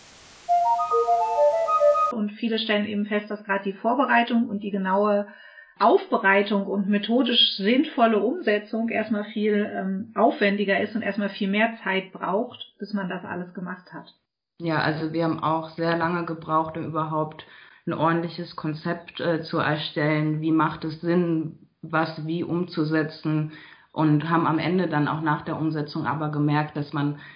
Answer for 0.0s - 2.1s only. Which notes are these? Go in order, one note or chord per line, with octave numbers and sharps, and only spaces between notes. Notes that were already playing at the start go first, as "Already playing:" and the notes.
F5
A#5
D#6
A#4
F5
A5
D5
E5
D#6
D5
D#6